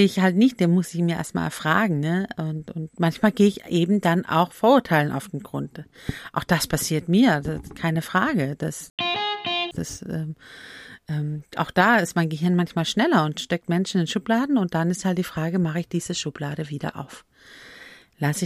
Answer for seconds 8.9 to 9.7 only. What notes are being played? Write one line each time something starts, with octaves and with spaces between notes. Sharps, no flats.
F4
G#4
F4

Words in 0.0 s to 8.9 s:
ich halt nicht, den muss ich mir erstmal erfragen. Ne? Und, und manchmal gehe ich eben dann auch Vorurteilen auf den Grund. Auch das passiert mir, das, keine Frage. Das,